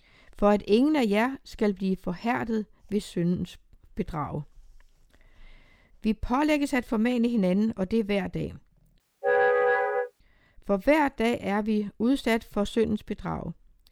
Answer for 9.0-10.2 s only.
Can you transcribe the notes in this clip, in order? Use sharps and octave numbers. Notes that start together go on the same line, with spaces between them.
G#4 B4 C#5 G5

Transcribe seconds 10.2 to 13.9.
For hver dag er vi udsat for syndens bedrag.